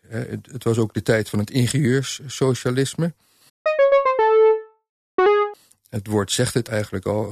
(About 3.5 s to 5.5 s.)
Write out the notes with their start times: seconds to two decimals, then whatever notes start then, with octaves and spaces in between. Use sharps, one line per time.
3.66 D#5
3.79 C#5
3.92 C#5
4.05 C5
4.19 A4
5.18 F#4
5.26 G#4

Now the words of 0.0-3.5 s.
Het, was ook de tijd van het ingenieurssocialisme.